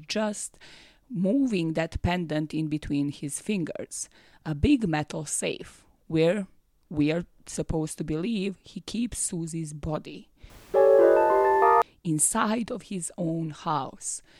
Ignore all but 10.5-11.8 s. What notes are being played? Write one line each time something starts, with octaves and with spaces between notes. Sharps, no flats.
G4 A4 C#5 D5 G#5
F4 B4 D#5
A5
G4 C6
A5 A6
A#4 F5 A5 A#5 D6 D#6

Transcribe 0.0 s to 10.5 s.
just moving that pendant in between his fingers. A big metal safe where we are supposed to believe he keeps Susie's body